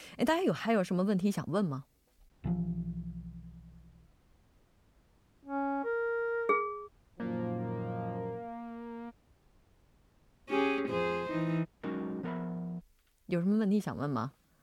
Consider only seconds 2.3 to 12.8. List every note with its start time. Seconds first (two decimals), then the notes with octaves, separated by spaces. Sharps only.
2.44 B1 E3 F3
5.45 C#4
5.85 A#4
6.49 G#4
7.20 F#2 A#2 D#3 F3 A#3
10.49 C#4 G4 G#4
10.89 F2 G#4 C5
11.30 E3 D#4
11.83 F#3 G#3 C#4 D#4 F#4 A#4
12.23 F3 B3 A#4 D5 E5 B5